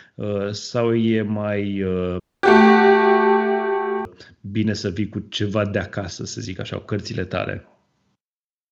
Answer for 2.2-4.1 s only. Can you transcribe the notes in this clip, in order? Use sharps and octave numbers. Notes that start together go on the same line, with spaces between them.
A3 F#4 G4